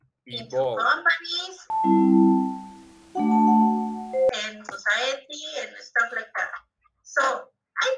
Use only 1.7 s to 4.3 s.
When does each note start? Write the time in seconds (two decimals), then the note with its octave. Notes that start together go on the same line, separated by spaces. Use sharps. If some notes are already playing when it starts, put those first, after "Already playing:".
Already playing: A5
1.84 G3 C4 E4
3.15 A3 D4 F#4 F#5
3.31 A5
3.47 F#5
4.13 C5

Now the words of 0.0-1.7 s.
into evolve companies